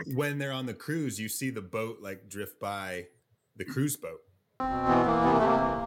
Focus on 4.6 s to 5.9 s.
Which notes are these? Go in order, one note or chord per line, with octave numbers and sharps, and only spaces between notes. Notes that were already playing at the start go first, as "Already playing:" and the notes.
Already playing: C4
B2
E3 B3
E3 A#3
C3 B3
A#3
A3
C3 A#3
E3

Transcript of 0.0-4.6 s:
when they're on the cruise, you see the boat like drift by the cruise boat,